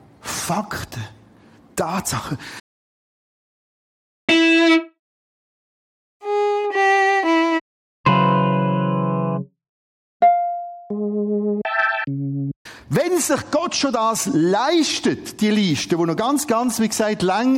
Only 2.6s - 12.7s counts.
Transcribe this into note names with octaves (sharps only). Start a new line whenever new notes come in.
E4
G#4
G4
E4
C#3 E3 F#3 B4 C5
F5
G#3
E5 G5 A5
C#3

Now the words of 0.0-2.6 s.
Fakten, Tatsachen.